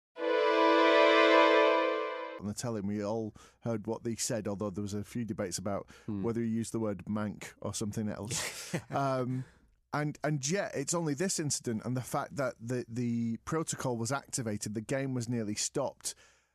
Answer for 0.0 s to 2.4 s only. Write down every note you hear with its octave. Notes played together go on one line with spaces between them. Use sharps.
E4 A4 B4 C5 D5